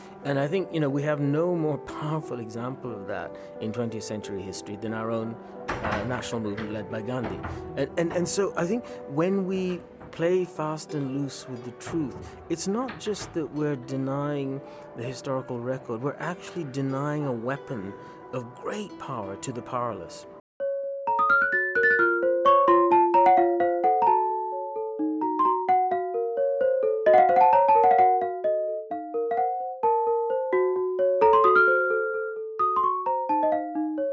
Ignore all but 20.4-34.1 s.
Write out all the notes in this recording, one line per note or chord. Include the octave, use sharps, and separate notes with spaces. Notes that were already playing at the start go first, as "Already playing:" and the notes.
C#5
C#5
A4 A#5
D#6
C#5 F6
F#6
F#4 A6
A#4 F#6
A6
F#6
F4 F6
C5
C#5 C#6
F4 C6
F4 A5
C#5 A#5
F#5
F4 F5
C5 F5
A4 F#5
A#5
F#4 A5
A4
C#5
A4
D#4
F#4 A#5
C6
F#4 A#5
F#4 F#5
F#4 F5
A#4
C#5
C5
A4
F#4 D#5
F#5
F5
C5 F5
F#5
A5
C#5 A#5
A5
A#4
F#5
F5
F#4 F#5
F#4 F5
A4 D#5
A4
D#4 F5
A#4
F5
C5 F#5
C5
A#4 A5
A#4
C5
F#4
F#4
C#5
A4 A#5
C6
F#4 D#6
F6
C5
A4
A4
A4
F#4 D#6
C6
F#4 C#6
C5 A#5
D#4 A5
D#5
D#4 F5
D#4
C#5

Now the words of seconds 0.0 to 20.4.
And I think, you know, we have no more powerful example of that in 20th century history than our own uh, national movement led by Gandhi. And, and, and so I think when we play fast and loose with the truth, it's not just that we're denying the historical record, we're actually denying a weapon of great power to the powerless.